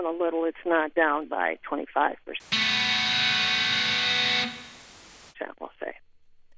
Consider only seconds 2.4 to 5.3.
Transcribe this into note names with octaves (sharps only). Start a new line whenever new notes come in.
A3 B3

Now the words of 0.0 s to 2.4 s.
a little. It's not down by 25%,